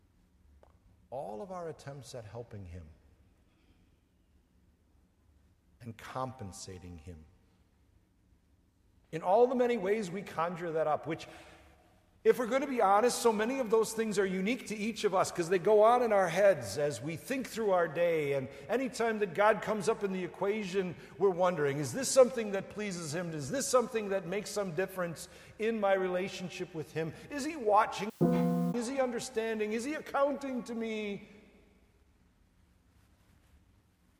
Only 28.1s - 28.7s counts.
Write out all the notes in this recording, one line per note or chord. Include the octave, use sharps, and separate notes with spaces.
F3 B3 F4 B4